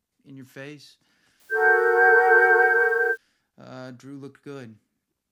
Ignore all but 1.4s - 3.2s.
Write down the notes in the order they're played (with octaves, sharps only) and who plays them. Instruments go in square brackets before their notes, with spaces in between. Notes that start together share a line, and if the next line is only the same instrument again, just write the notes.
[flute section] F#4 A4 A#4 G6